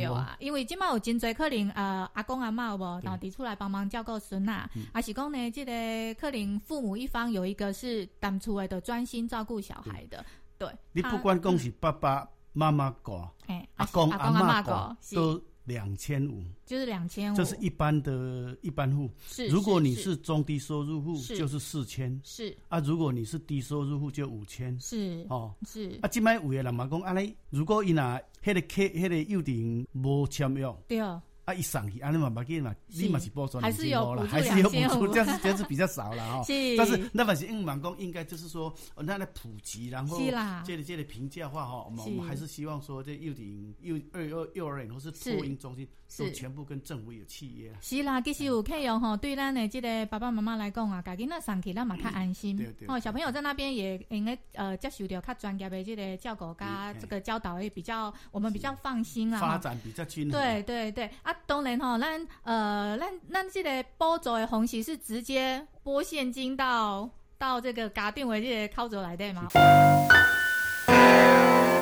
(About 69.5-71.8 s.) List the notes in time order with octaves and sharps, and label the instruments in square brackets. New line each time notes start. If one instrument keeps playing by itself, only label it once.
[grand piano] G1 F5
F#6 A6
[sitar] F2 C3 [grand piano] B3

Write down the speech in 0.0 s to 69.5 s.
对啊，因为即马有真侪可能呃阿公阿嬷有无，然后提出来帮忙照顾孙啊，还是讲呢，即个可能父母一方有一个是当初的专心照顾小孩的，对。你不管讲是爸爸。妈妈过，阿公阿妈过都两千五，就是两千五，这是一般的一般户。是，如果你是中低收入户，就是四千。是。啊，如果你是低收入户，就五千。是哦，是。啊，今摆有的人嘛讲，阿你如果伊那迄个 K 迄个幼稚园无签约，对 啊。啊！一上去，啊，你嘛把给嘛，立马是报销两千五了，还是有补助，这样是这样是比较少了哈。是，但是那反是因为讲应该就是说，那来普及，然后这里这里评价话哈，我们我们还是希望说，这幼儿幼儿幼幼儿园或是托婴中心，都全部跟政府有契约。是啦，其实有可以用哈，对咱的这个爸爸妈妈来讲啊，家己那上去，那嘛较安心。对对。哦，小朋友在那边也应该呃接受到较专业的这个教狗加这个教导，也比较我们比较放心啦。发展比较均衡。对对对啊。当然哈，咱呃，咱咱这个补助的红旗是直接拨现金到到这个家定为这个靠走来的嘛？